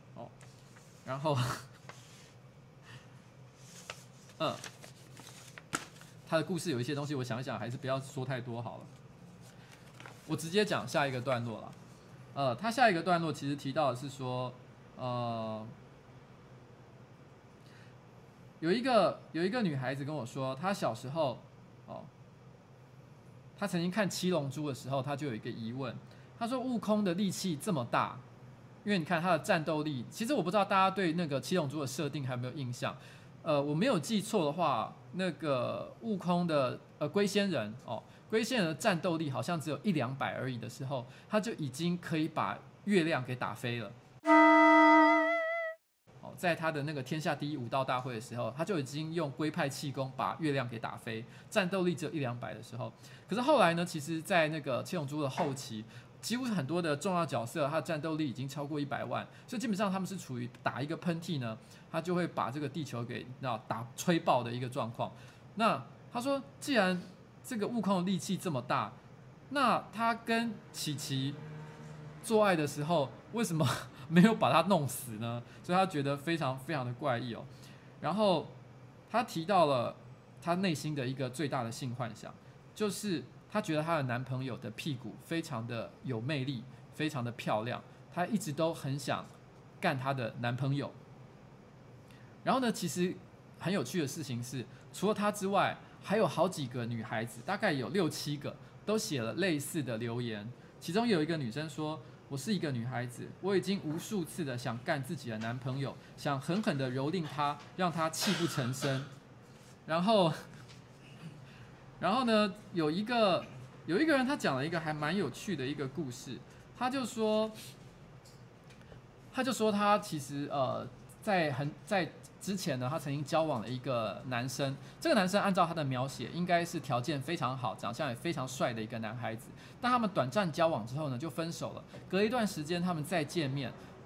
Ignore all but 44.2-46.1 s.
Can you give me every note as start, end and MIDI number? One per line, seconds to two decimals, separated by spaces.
44.26 45.36 63
44.26 45.69 76